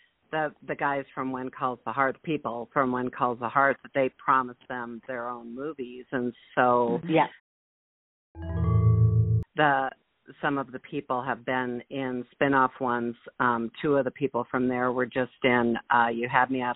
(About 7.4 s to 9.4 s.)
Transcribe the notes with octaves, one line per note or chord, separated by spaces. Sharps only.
E2
E3
G2
A#2
A2